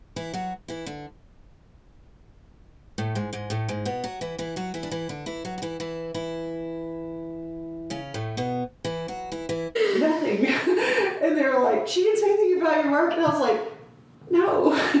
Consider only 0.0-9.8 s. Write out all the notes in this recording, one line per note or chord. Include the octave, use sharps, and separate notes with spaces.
E3 E4
F#3 F#4
E3 E4
D3 D4
A2 A3
G#2 G#3
G#2 G#3
A2 A3
G#2 G#3
B2 B3
F#3 F#4
E3 E4
E3 E4
F#3 F#4
E3 E4
D4
E3 E4
D3 D4
E3 E4
F#3 F#4
F#4
E3 E4
E3 E4
E3 E4
C#3 C#4
A2 A3
B2 B3
E3 E4
F#3 F#4
E3 E4
E3 E4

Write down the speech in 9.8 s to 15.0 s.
Nothing. And they were like, She didn't say anything about your work. And I was like, No,